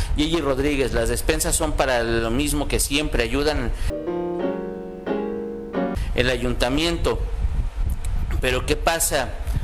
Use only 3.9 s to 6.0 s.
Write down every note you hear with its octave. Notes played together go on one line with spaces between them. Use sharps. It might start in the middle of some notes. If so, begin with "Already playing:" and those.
Already playing: D#3 A#3 D#4 G4 B4 D5
F3
F#3 G#3 C#4 E4 G4 A#4
G#3 C#4 E4 G4 A#4
D#3 F#3 G3 A#3 C#4 F#4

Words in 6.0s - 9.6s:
el ayuntamiento, pero ¿qué pasa?